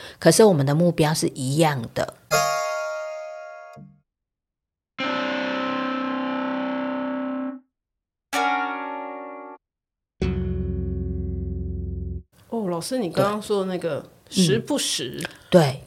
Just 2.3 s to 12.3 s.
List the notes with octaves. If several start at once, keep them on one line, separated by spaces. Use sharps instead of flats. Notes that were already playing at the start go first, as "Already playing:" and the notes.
A#4 C#5 D#5 F5 G#5
C4 D4
C#4 D4 F#4 A#4
C2 F2 F#3